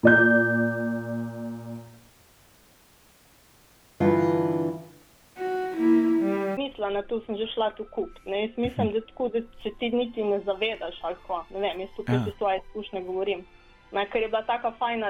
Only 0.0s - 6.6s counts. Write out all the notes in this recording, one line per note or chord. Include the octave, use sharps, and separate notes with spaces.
A#2 D5 G6
G2 D3 E3 D#4 F4
F#4
A#3 E4
G3